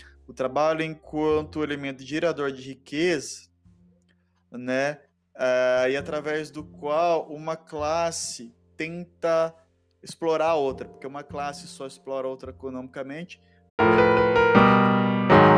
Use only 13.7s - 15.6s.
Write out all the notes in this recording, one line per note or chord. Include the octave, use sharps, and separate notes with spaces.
A2 F3 A#4
B4
B4
A#4
B2 G3
G#2 D#3 F#3